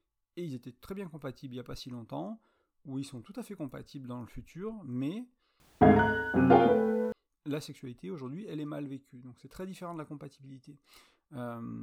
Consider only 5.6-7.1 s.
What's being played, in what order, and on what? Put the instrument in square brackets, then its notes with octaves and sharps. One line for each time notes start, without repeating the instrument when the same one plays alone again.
[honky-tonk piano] G#1 D2 G#2 D#3 F5 G#6
A#5 F#6
F#2 C3
F4 G#4 A#4 C#5 G5 G#5
A3 B4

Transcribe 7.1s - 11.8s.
la sexualité aujourd'hui, elle est mal vécue. Donc c'est très différent de la compatibilité. Euh,